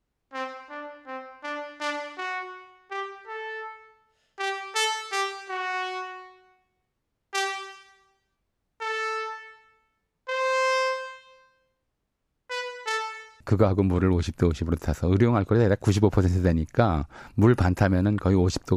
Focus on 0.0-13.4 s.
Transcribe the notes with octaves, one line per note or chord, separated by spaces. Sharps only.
C4
D4
C4
D4
D4
F#4
G4
A4
G4
A4
G4
F#4
G4
A4
C5
B4
A4